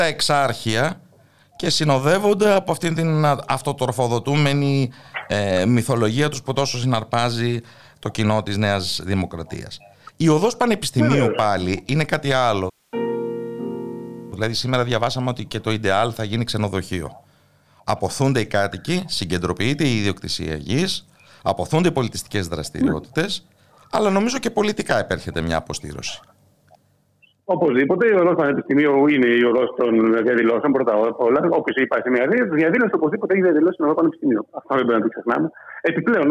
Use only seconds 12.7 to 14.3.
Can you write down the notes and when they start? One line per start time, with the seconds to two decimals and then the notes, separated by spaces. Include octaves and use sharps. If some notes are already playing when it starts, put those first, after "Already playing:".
12.93 C3 F3 A#3 A#4
13.58 C3 F3 A#3